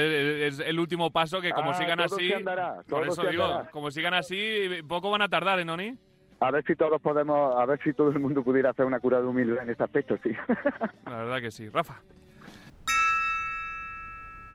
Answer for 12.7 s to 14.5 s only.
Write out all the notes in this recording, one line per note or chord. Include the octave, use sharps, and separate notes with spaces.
E6 G#6 A#6 C#7 D7 E7